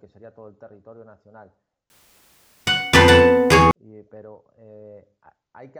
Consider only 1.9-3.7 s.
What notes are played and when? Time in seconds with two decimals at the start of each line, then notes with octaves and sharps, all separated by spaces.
2.67 F#5
2.93 F2 B3 A4 B4 G5 C6
3.08 F#5 A5
3.50 E2 G#4 C#5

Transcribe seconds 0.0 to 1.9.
que sería todo el territorio nacional.